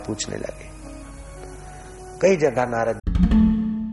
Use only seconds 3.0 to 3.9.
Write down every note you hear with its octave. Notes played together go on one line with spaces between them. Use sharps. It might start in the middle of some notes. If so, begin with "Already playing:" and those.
C4
F#3
A#3
A3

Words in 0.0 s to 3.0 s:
पूछने लगे। कई जगह नारद